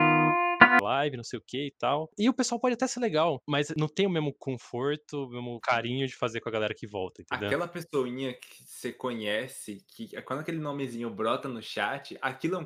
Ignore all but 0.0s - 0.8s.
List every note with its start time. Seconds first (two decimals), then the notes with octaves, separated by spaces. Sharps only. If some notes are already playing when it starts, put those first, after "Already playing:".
Already playing: D#3 B3 F4
0.61 B3 F4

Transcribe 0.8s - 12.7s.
live, não sei o que e tal. E o pessoal pode até ser legal, mas não tem o mesmo conforto, o mesmo carinho de fazer com a galera que volta, entendeu? Aquela pessoinha que você conhece, que quando aquele nomezinho brota no chat, aquilo é um